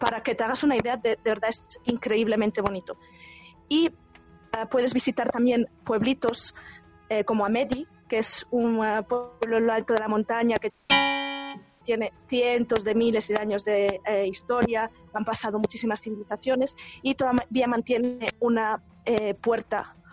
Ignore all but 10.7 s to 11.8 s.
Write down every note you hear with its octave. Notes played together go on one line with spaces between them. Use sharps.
C#4 G5 A#5 B5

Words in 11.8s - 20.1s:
tiene cientos de miles de años de eh, historia, han pasado muchísimas civilizaciones y todavía mantiene una eh, puerta